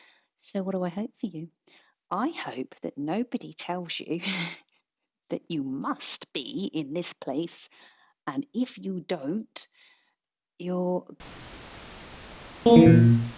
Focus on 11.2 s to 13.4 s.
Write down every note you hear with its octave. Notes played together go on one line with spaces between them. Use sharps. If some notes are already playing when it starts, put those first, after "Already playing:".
A#3
E3
A#2